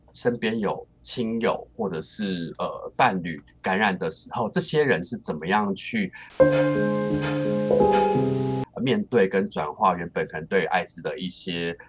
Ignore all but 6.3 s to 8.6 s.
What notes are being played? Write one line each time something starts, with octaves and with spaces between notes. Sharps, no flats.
D3 C5
G#3
D3
G#3
B4
G3 G#4
C3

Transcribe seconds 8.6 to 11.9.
面对跟转化原本可能对艾滋的一些。